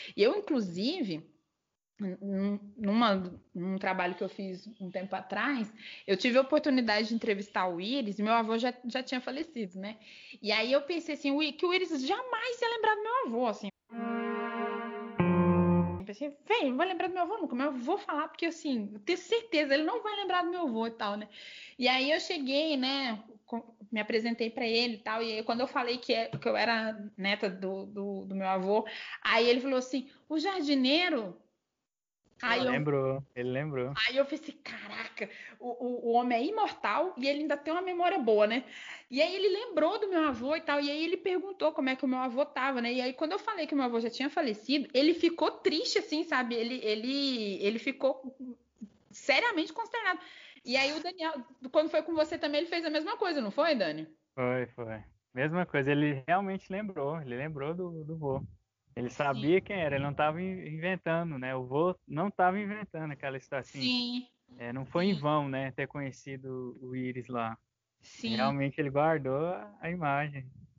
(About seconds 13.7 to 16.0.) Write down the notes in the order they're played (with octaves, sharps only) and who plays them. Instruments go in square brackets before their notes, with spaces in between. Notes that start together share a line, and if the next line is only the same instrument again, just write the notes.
[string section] G#3 A#3
[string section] F#2 [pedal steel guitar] F3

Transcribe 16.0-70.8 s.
eu pensei, vem, não vai lembrar do meu avô nunca, meu avô falar, porque assim, eu tenho certeza, ele não vai lembrar do meu avô e tal, né? E aí eu cheguei, né, me apresentei para ele e tal, e aí, quando eu falei que, é, que eu era neta do, do, do meu avô, aí ele falou assim, o jardineiro Aí ele eu, lembrou, ele lembrou. Aí eu pensei, caraca, o, o, o, homem é imortal e ele ainda tem uma memória boa, né? E aí ele lembrou do meu avô e tal, e aí ele perguntou como é que o meu avô tava, né? E aí quando eu falei que o meu avô já tinha falecido, ele ficou triste, assim, sabe? Ele, ele, ele ficou seriamente consternado. E aí o Daniel, quando foi com você também, ele fez a mesma coisa, não foi, Dani? Foi, foi. Mesma coisa, ele realmente lembrou, ele lembrou do, do vô. Ele sabia Sim. quem era, ele não estava inventando, né? O vô não estava inventando aquela situação. Sim. É, não foi Sim. em vão, né? Ter conhecido o Iris lá. Sim. Realmente ele guardou a imagem.